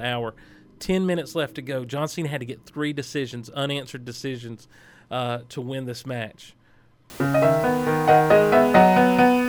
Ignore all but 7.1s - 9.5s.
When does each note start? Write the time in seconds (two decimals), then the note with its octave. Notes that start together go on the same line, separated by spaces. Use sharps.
7.20 C#3
7.34 D#5
7.42 D#3 E5
7.64 B3
7.87 D#3
8.08 D#3 D#5 F#5
8.30 G#3 D#5
8.52 B3 E5
8.74 F#3 D#5 F#5
8.96 B3
9.19 B3